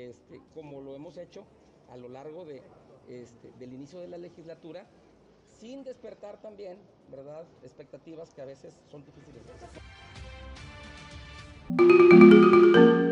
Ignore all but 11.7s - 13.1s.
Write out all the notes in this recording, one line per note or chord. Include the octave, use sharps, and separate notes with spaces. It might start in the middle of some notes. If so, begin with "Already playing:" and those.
Already playing: F3 B3
F4
F#4
F4
F3 G#3 B3 F4
F4
G#4
F#4
F4
G#4
F3 A#3 C#4 A#4